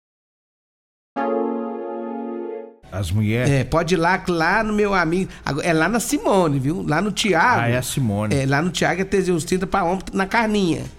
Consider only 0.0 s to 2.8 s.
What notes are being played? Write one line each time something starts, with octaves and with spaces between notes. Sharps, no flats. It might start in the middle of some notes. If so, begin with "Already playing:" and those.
A#3 C#4 F4 G#4 A4